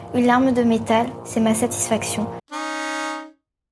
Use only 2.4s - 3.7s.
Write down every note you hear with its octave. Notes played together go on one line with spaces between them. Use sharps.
C#4 D#4